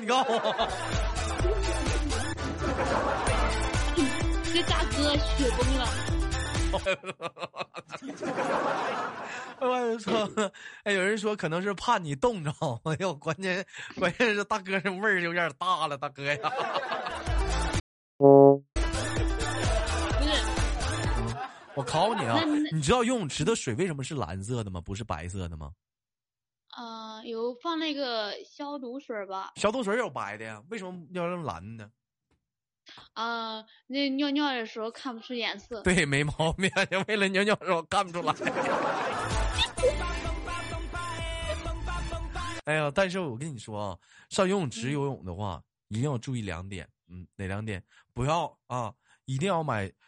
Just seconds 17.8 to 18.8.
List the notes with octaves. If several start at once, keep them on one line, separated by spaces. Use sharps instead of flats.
C#3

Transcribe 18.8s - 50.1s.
不是，我考你啊，你知道游泳池的水为什么是蓝色的吗？不是白色的吗？啊，有放那个消毒水吧？消毒水有白的呀，为什么要用蓝的？啊，那尿尿的时候看不出颜色。对，没毛病，为了尿尿的时候看不出来。哎呀，但是我跟你说啊，上游泳池游泳的话，一定要注意两点。嗯，哪两点？不要啊，一定要买